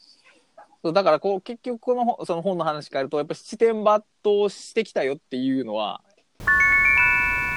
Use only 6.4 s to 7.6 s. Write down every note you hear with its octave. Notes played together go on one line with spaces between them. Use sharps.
C#6 F#6 A6
C#7
C#7
D7
B5 F#6 E7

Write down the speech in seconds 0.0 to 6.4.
そうだからこう結局この本その本の話変えるとやっぱ七点抜刀してきたよっていうのは